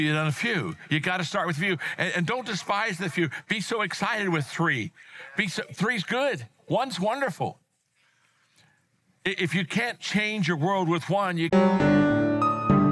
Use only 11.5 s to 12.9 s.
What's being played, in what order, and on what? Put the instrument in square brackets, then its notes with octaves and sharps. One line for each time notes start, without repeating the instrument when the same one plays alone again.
[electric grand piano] F#3 [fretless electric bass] G3
[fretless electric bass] G1 D3 [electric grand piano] D4
[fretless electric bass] A2
[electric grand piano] D#6
[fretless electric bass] D3 G3 A3